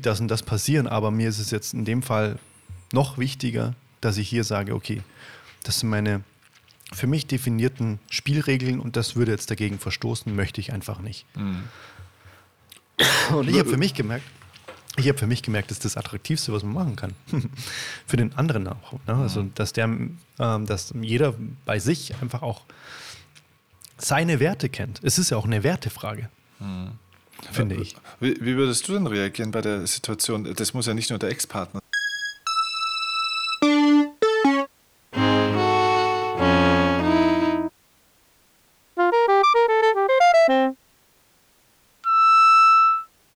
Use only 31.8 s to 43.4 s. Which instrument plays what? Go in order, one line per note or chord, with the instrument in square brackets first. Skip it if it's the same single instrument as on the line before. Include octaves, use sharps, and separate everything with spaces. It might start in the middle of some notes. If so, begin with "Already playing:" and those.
[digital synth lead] G#6
E6
D4
A4
C#4
[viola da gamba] G#2 G#3 C4
F#4 A4
F2 C#4
D#4 E4
[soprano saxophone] F4
A#4
G4
D6
A#4
A4
A4
G4
C5
F5
E5
C4
[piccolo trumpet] E6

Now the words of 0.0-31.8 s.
das und das passieren, aber mir ist es jetzt in dem Fall noch wichtiger, dass ich hier sage, okay, das sind meine für mich definierten Spielregeln und das würde jetzt dagegen verstoßen, möchte ich einfach nicht. Mhm. Und ich habe für mich gemerkt, ich habe für mich gemerkt, das ist das Attraktivste, was man machen kann. für den anderen auch. Ne? Also, dass, der, ähm, dass jeder bei sich einfach auch seine Werte kennt. Es ist ja auch eine Wertefrage. Mhm. Finde ich. Wie, wie, würdest du denn reagieren bei der Situation? Das muss ja nicht nur der Ex-Partner